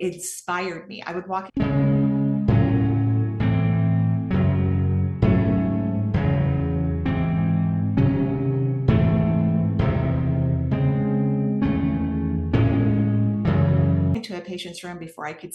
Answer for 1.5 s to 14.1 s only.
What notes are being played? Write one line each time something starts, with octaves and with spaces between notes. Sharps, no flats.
C#3 G#3 C#4
A2 F#3 C#4
A2 E3 C4
F#2 C#3 F#3
G#2 F#3 A3 C#4
E2 C#3 F#3
G#2 E3 C4
C3 D#3 F#3 C#4
G#2 E3 A3 C4
E2 C3 D#3
C#3 G#3 C4
E2 D#3 A3 C#4
A2 G#3 C#4
F#2 C#3 E3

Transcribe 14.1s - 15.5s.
into a patient's room before I could